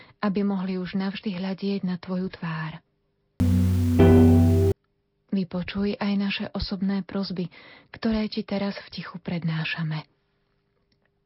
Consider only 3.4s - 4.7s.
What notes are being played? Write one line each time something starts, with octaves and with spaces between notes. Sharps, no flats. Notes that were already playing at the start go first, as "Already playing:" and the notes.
Already playing: F#2 F#3 B3
F#2 E3 B3 E4 G4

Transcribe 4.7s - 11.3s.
Vypočuj aj naše osobné prozby, ktoré Ti teraz v tichu prednášame.